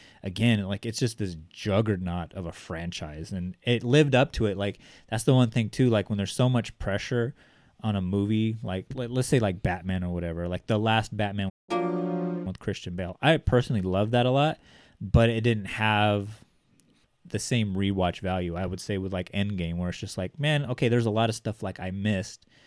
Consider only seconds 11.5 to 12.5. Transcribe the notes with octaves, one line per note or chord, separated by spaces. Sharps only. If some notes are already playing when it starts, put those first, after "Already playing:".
F3 F#3 A#3 D4 F4 A#4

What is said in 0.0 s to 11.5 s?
again, like it's just this juggernaut of a franchise, and it lived up to it. Like that's the one thing too. Like when there's so much pressure on a movie like let, let's say like Batman or whatever like the last Batman